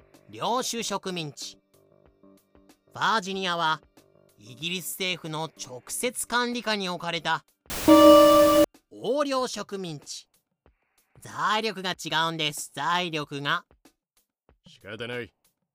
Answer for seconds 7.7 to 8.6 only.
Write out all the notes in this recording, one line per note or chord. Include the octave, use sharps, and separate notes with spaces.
D#4 D5